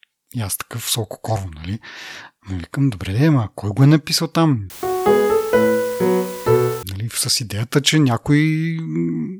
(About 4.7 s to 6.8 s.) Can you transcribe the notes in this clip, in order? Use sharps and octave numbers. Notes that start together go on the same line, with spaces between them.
F#4
G#3 B3 G#4
A4
A2 B4
F#3 B3
B2 A4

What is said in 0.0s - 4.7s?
И аз такъв солкокорво, нали? Нали, викам, добре, де, ама кой го е написал там?